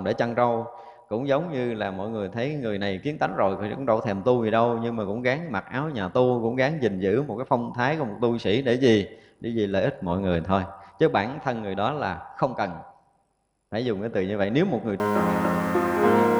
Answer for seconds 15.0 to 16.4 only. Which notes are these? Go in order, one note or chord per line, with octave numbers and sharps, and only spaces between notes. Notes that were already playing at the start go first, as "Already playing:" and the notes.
Already playing: G#2 G#3
F2
F2
F3
G#3
G#2 A#3